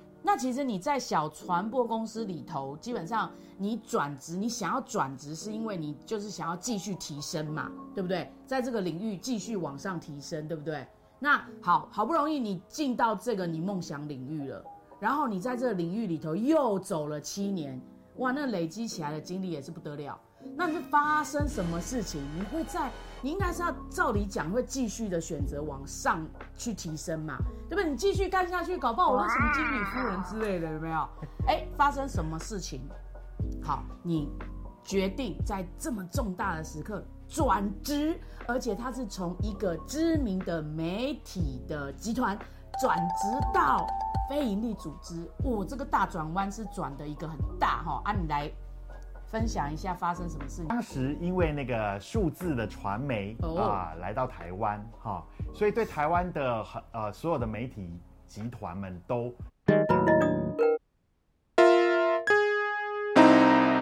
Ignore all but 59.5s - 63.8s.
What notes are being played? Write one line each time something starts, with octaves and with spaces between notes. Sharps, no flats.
D#3 G3 G#3 D#5
D#2 A2 F#3 E4 B4 B5
E4 D#5
D4 D5 D#6
A#4 B4 G5
F4 A#4 E5
G#4 G#6
C2 C4 D#4 E4 A#5